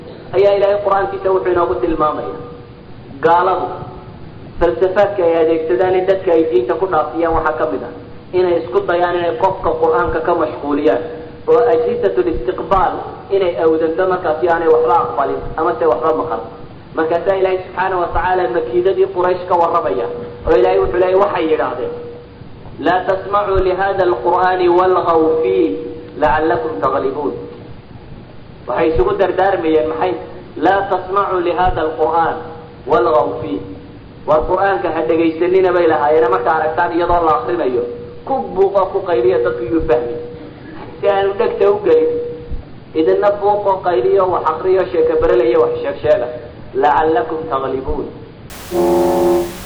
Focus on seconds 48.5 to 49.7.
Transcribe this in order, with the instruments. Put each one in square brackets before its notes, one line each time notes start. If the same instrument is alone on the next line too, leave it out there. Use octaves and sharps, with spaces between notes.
[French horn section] F2 F#3 F4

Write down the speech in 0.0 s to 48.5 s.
ayaa ilaahay qur'aankiisa wuxuu inoogu tilmaamaya gaaladu falsafaadka ay adeegsadaan in dadka ay diinta ku dhaafiyaan waxaa ka mid ah inay isku dayaan inay qofka qur'aanka ka mashquuliyaan oo ajhisat listiqbaal inay awdanto markaasi aanay waxba aqbalin ama se waxba maqal markaasaa ilaahay subxaana watacaala makiidadii quraysh ka warramaya oo ilahay wuxuu leeyay waxay yidhaahdeen laa tasmacuu lihada alqur'aani walgaw fiih lacallakum taglibuun waxay isugu dardaarmayeen maxay? Laa tasmacuu lihada alqur'aan walgaw fiih. War qur'aanka ha dhegaysanina bay lahaayeen markaa aragtaan iyadoo la akrinayo ku buuqo ku qayliya dadku yuu fahmi. Si aanu dhegta u gelin idina buuqo qayliyo wax akriyo sheeka berelayo wax sheeg sheega lacallakum taglibuun